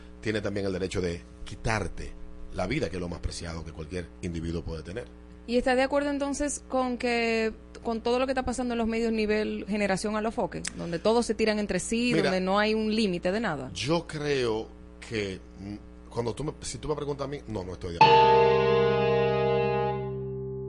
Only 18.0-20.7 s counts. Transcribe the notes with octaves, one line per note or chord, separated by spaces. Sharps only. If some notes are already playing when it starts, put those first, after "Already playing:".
C2 G#3 A#4 E5 A5